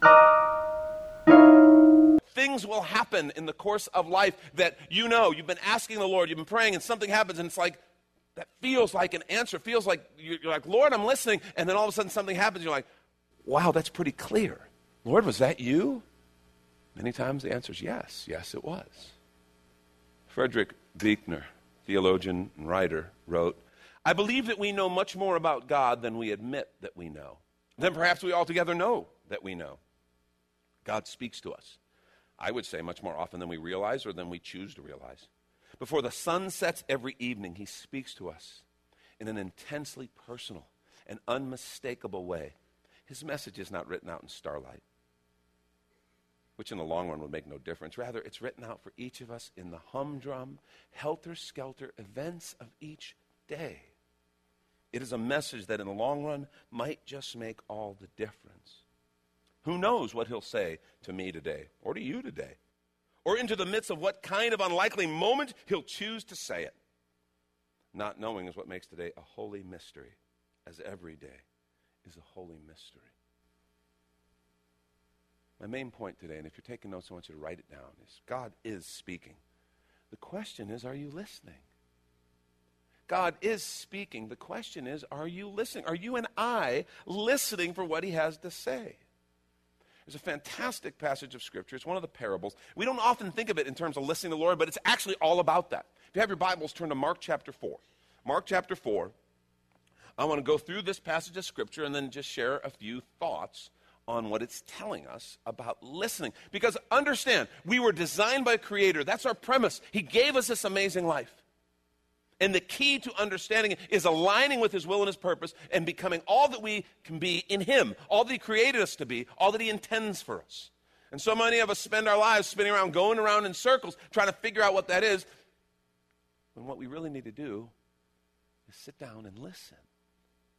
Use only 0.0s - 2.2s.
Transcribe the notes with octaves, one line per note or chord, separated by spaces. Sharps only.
D#5 A#5 D6 D#6 F6 F#6
D#4 E4 C#5 F5